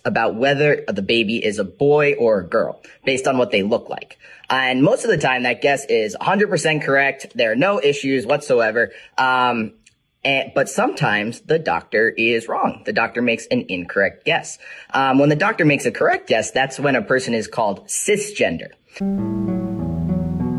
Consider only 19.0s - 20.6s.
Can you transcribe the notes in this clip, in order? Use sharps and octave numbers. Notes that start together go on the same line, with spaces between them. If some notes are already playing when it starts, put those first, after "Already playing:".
Already playing: G3
A2
F#3
E2
F#3
B2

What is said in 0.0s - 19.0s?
about whether the baby is a boy or a girl based on what they look like. And most of the time that guess is 100% correct. There are no issues whatsoever. Um, and, but sometimes the doctor is wrong. The doctor makes an incorrect guess. Um, when the doctor makes a correct guess, that's when a person is called cisgender.